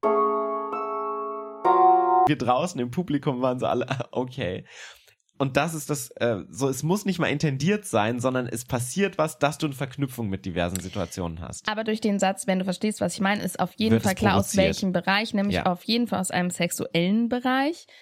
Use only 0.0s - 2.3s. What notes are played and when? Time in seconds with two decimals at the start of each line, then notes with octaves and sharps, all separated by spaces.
0.03 A3 C#4 G#4 C#5
0.72 E6
1.65 F#3 F4 A#5 D6